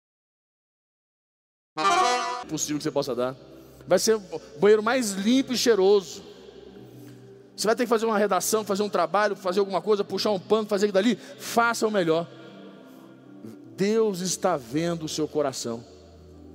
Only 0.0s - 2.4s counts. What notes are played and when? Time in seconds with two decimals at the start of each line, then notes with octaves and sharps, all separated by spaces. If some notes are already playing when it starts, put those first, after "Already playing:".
1.77 D#3
1.83 G3
1.89 F4
1.96 F#4
2.02 B3